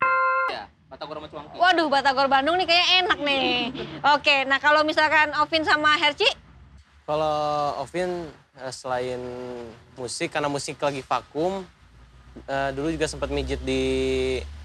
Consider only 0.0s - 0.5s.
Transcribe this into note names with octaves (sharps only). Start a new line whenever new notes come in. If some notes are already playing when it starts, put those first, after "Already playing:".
C5 F6